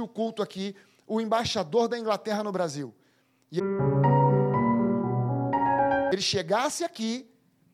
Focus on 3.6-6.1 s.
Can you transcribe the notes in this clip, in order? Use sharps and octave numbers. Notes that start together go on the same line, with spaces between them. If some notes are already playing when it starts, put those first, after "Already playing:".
Already playing: G3
C#3
B3 A#5
G3
A#2 B5
G3
B2
C#4
C#4 A#5
G#5
C#4 G5
G5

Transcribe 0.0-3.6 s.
o culto aqui o embaixador da Inglaterra no Brasil. E